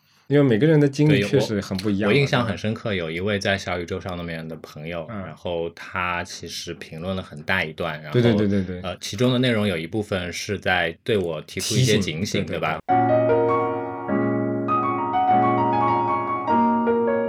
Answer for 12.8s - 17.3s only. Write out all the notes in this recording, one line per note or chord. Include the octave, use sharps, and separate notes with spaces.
A#2 F#3 C#4 F#5
D#5
A#4
C#6
A#2 G#3 C#4
D#6
C#6
A#5
F#5
A#2 G#3 C#4 F#5
C#6
A#5
G#5
C#6
A#5
C#6
C#6
F#3 A#3 D#4 A#5
A#4
C#5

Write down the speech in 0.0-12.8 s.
因为每个人的经历确实很不一样嘛。我印象很深刻，有一位在小宇宙上面的朋友，嗯。然后他其实评论了很大一段，然后对对对对对。呃，其中的内容有一部分是在对我提出一些警醒，对对吧？